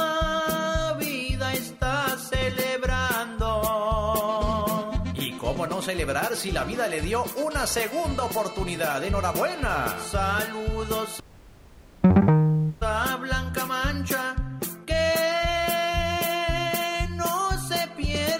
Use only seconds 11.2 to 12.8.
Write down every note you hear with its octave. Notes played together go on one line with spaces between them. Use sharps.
F#3
F#2
G3
G2
D#3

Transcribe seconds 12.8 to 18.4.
a Blanca Mancha.